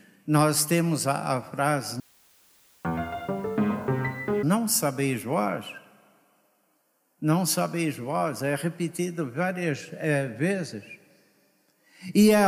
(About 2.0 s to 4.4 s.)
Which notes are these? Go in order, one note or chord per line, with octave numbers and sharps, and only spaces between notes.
E2
F5
F5
G3
A4
G#2
F#1
C3
B6
G#3